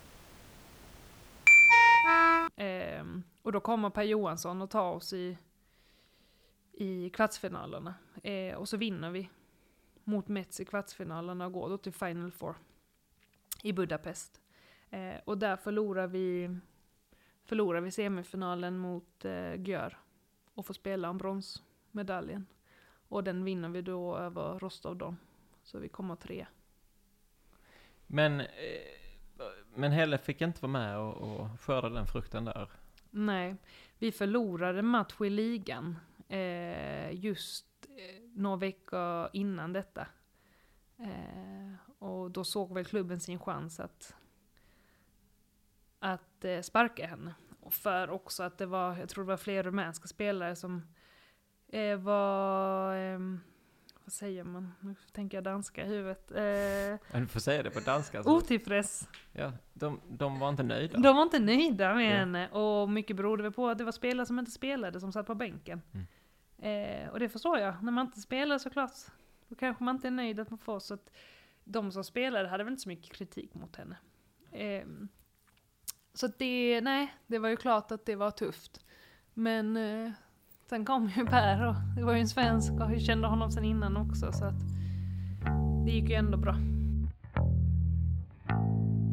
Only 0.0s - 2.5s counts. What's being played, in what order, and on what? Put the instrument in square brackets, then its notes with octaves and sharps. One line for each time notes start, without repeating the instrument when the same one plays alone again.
[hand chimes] D7
[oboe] A#5
E4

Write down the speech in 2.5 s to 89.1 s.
Ehm, och då kommer Per Johansson och tar oss i, i kvartsfinalerna. Eh, och så vinner vi mot Mets i kvartsfinalerna och går då till Final Four i Budapest. Eh, och där förlorar vi, förlorar vi semifinalen mot eh, Gör och får spela om bronsmedaljen. Och den vinner vi då över Rostov Don. Så vi kommer tre. Men, eh, men Helle fick inte vara med och, och skörda den frukten där. Nej, vi förlorade match i ligan Eh, just eh, några veckor innan detta. Eh, och då såg väl klubben sin chans att, att eh, sparka henne. Och för också att det var, jag tror det var fler rumänska spelare som eh, var, eh, vad säger man, nu tänker jag danska i huvudet, eh, Du får säga det på danska. Oh, Så, otillfreds. ja, de, de var inte nöjda. De var inte nöjda med Ja. henne och mycket berodde väl på att det var spelare som inte spelade som satt på bänken. Mm. Eh, och det förstår jag, när man inte spelar såklart, då kanske man inte är nöjd att man får så att de som spelade hade väl inte så mycket kritik mot henne. Eh, så det, nej, det var ju klart att det var tufft. Men eh, sen kom ju Per och det var ju en svensk och jag kände honom sen innan också så att det gick ju ändå bra.